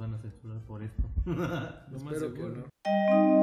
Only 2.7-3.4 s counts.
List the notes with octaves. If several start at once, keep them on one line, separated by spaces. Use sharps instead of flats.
G3 D#5 G5
C4 D#4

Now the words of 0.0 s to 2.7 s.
van a censurar por esto. Lo más Espero que seguro. no.